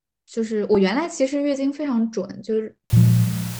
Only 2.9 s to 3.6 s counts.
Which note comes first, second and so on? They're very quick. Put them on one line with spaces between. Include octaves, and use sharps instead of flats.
A#2 F3 G#3